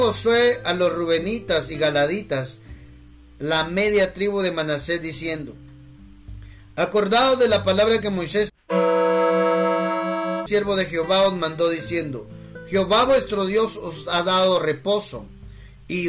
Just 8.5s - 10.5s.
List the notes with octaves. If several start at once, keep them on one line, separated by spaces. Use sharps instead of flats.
F#3 E4 B4 C#5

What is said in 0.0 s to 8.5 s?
Josué a los rubenitas y galaditas, la media tribu de Manasés, diciendo, Acordaos de la palabra que Moisés,